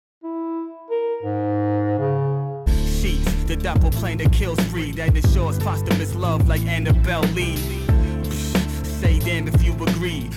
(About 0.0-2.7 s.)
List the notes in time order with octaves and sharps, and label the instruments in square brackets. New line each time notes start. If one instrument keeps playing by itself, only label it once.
[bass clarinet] E4
A#4
G#2
C#3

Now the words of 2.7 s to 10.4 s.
Sheets, the double plane that kills spree that ensures posthumous love like Annabel Lee. Say damn if you agree.